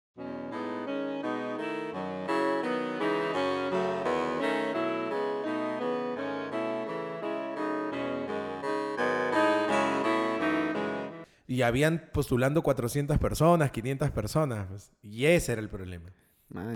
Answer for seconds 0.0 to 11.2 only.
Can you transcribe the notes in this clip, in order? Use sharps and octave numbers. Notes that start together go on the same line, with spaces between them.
E2 B2 F#3 C#4
A2 G#3 B3 D#4
D#3 G#3 C#4
B2 G#3 B3 D#4
D#3 A3 E4
F#2 D#3 F#3
C#3 F#3 C#4 E4
D#3 F#3 B3
C#3 E3 G#3 D#4
F#2 C#3 F#3 C#4
F#2 C#3 F#3 A3
E2 D#3 F#3 B3
D#3 A3 C#4
B2 F#3 A3 E4
C#3 G#3 B3
B2 A3 D#4
C#3 E3 B3
G#2 D#3 A3 C#4
B2 A3 C#4 E4
C#3 E3 A3 E4
C#3 G#3 C#4 E4
C#3 F#3 A3 D#4
E2 B2 G#3 C#4
F#2 D#3 G#3
C#3 G#3 D#4
G#2 D#3 F#3 B3
A2 G#3 D#4
F#2 C#3 G#3 C#4 E4
B2 A3 C#4 E4
F#2 E3 A3 D#4
F#2 C#3 E3 G#3
E3